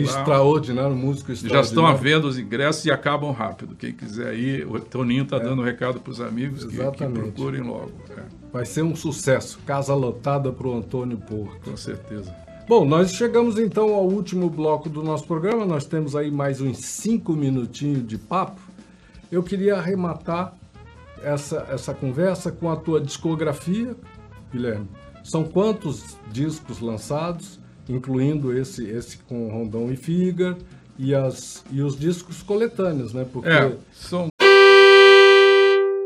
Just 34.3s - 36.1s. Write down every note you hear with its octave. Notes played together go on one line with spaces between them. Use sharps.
G4 B4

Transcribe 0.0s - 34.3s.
extraordinário, músico Já estão à extraordinário. venda os ingressos e acabam rápido. Quem quiser ir, o Toninho está dando um recado para os amigos que, que procurem logo. É, Vai ser um sucesso. Casa lotada para o Antônio Porto. com certeza. Bom, nós chegamos então ao último bloco do nosso programa. Nós temos aí mais uns cinco minutinhos de papo. Eu queria arrematar essa, essa conversa com a tua discografia, Guilherme. São quantos discos lançados, incluindo esse, esse com Rondão e Figa e, as, e os discos coletâneos, né? Porque, É, são.